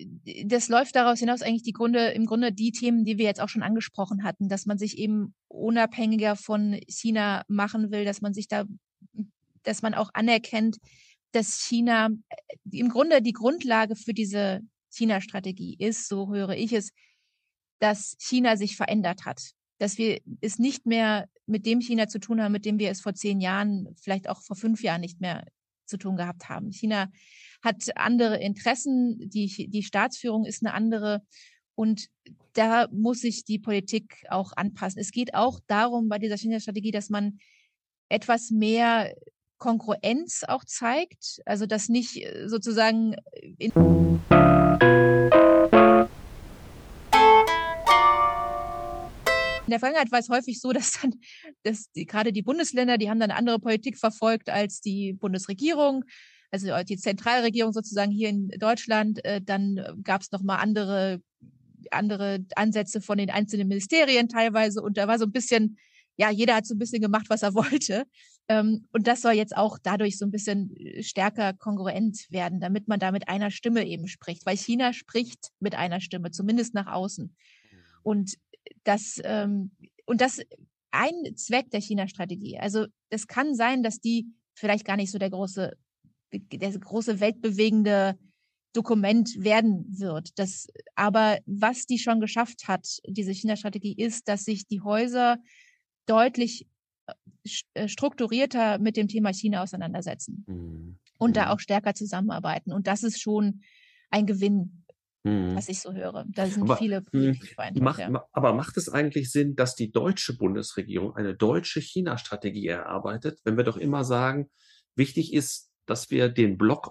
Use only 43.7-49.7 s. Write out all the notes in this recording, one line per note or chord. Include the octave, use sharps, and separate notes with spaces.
F2 E3
C#2 F3 D4 E5 F5 D#6
B2 F4 B4 G#6
E4 C5 D#5
A3 F4 C#5 F5 D#6
A3 C4 A4 G#5
E4
F4 F#4 D5 A#5
C5 E5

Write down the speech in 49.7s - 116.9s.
der Vergangenheit war es häufig so, dass dann, dass die, gerade die Bundesländer, die haben dann andere Politik verfolgt als die Bundesregierung. Also die Zentralregierung sozusagen hier in Deutschland, äh, dann gab es nochmal andere andere Ansätze von den einzelnen Ministerien teilweise und da war so ein bisschen ja, jeder hat so ein bisschen gemacht, was er wollte. Ähm, und das soll jetzt auch dadurch so ein bisschen äh, stärker kongruent werden, damit man da mit einer Stimme eben spricht. Weil China spricht mit einer Stimme, zumindest nach außen. Und das, ähm, und das ein Zweck der China-Strategie. Also es kann sein, dass die vielleicht gar nicht so der große, der große weltbewegende Dokument werden wird. Das, aber was die schon geschafft hat, diese China-Strategie, ist, dass sich die Häuser deutlich strukturierter mit dem Thema China auseinandersetzen mhm. und da mhm. auch stärker zusammenarbeiten. Und das ist schon ein Gewinn, mhm. was ich so höre. Da sind aber, viele macht, ja. Aber macht es eigentlich Sinn, dass die deutsche Bundesregierung eine deutsche China-Strategie erarbeitet, wenn wir doch immer sagen, wichtig ist, dass wir den Block